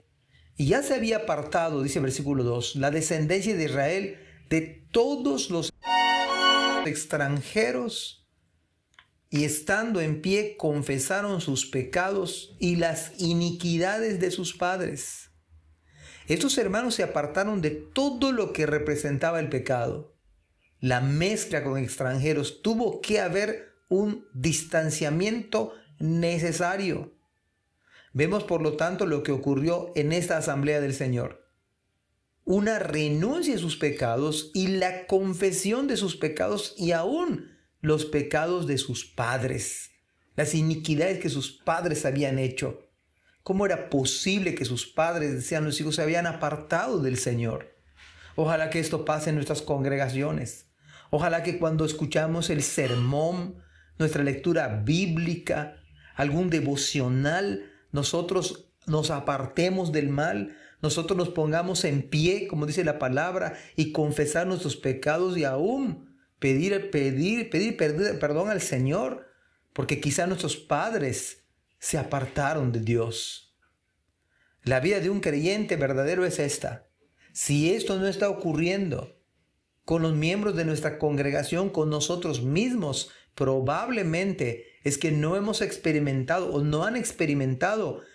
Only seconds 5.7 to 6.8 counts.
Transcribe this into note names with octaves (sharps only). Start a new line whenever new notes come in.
A#3 C#4 F#4 F#5 A#5
C#6 F#6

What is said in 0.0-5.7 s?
Y ya se había apartado, dice versículo 2, la descendencia de Israel de todos los